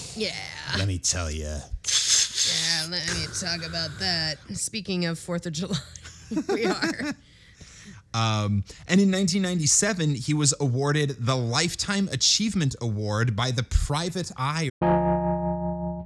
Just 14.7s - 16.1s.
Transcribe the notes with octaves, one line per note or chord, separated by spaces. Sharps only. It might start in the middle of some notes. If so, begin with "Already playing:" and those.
D2 F3 D#5 G#5 A#5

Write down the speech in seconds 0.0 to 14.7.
Yeah. Let me tell you. Yeah, let me talk about that. Speaking of Fourth of July, we are. Um, and in 1997, he was awarded the Lifetime Achievement Award by the Private Eye